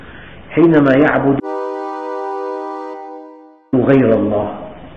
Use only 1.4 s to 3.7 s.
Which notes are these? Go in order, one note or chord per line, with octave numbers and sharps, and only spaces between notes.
D#4 G4 B4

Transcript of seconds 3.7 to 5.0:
غير الله